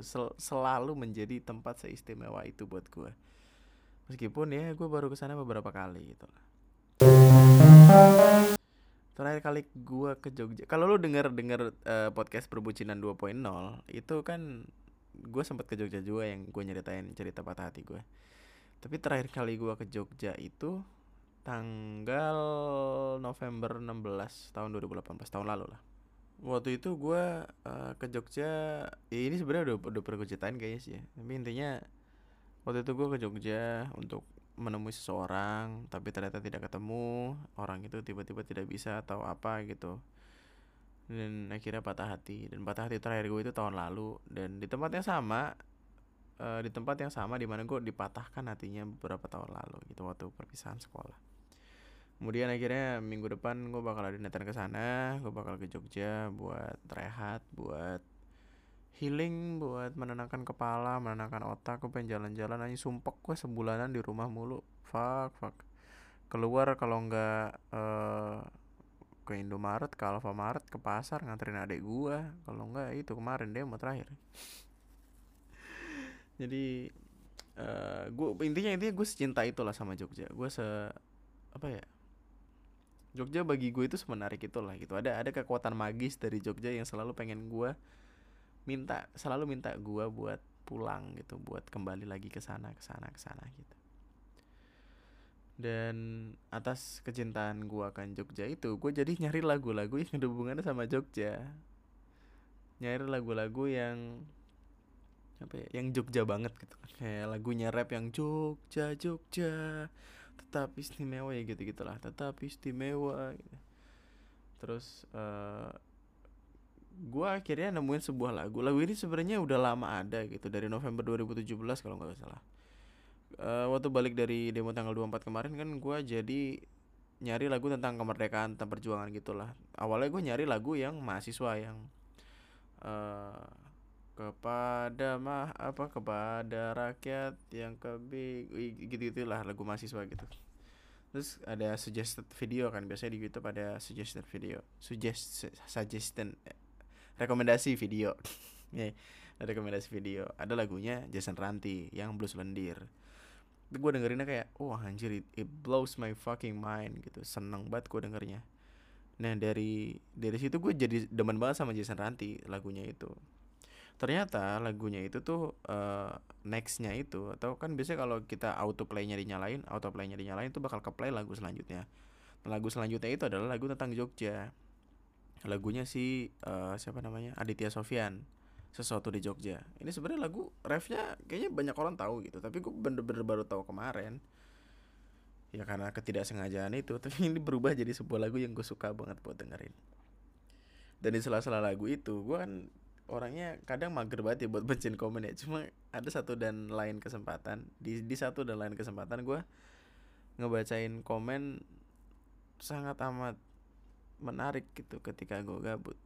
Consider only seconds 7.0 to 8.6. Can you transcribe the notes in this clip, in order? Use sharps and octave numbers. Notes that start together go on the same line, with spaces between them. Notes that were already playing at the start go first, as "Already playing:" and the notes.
C3
C3
D#3
G3
G#3